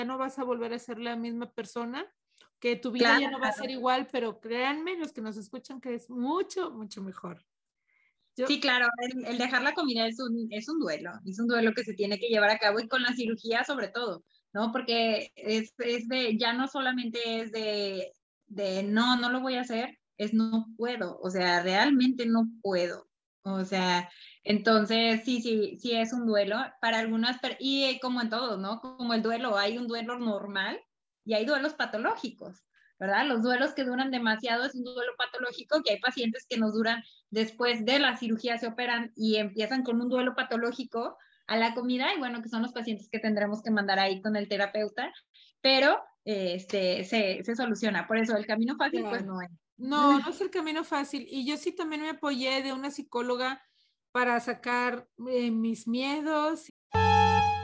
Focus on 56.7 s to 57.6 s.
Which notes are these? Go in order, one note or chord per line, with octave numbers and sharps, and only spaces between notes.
F#2 A4 G#5